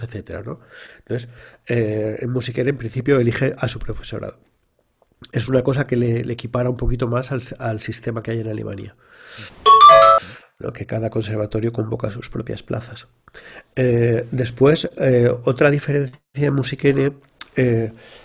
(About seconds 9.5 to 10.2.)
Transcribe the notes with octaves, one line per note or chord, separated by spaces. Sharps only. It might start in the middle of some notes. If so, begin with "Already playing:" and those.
A4 C#6
D6
C#5 E5
E6